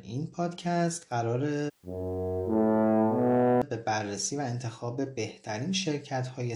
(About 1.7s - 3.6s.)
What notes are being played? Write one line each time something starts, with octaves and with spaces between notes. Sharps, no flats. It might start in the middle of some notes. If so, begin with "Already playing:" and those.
F#2
A2
B2